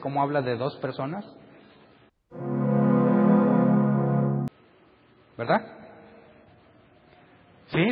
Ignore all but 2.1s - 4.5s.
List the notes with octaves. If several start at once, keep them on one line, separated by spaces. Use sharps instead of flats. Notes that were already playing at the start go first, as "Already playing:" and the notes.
C#3 F3 G#3 B3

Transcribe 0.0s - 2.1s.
cómo habla de dos personas?